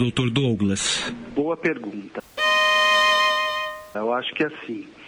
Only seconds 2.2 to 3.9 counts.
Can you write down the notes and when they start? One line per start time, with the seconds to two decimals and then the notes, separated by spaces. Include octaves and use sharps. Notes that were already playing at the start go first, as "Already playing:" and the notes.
2.39 D#5 C6